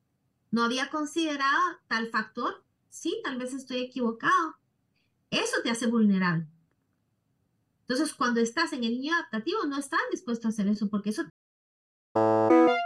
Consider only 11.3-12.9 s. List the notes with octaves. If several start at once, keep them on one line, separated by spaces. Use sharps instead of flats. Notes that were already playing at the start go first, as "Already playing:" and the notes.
A2
B3 E4
F5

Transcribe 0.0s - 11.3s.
¿No había considerado tal factor? Sí, tal vez estoy equivocado. Eso te hace vulnerable. Entonces, cuando estás en el niño adaptativo, no estás dispuesto a hacer eso porque eso